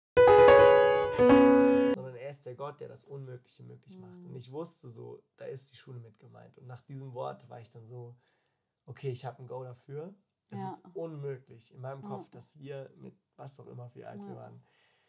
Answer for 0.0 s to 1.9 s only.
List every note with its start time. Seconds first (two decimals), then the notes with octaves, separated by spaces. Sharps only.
0.17 B4
0.27 G#4
0.38 B4
0.48 C#5
0.59 B4
1.19 B3
1.29 C#4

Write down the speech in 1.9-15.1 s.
sondern er ist der Gott, der das Unmögliche möglich macht. Mhm. Und ich wusste so, da ist die Schule mit gemeint. Und nach diesem Wort war ich dann so, okay, ich habe ein Go dafür. Es ja. ist unmöglich in meinem Kopf, dass wir mit was auch immer, wie alt ja. wir waren,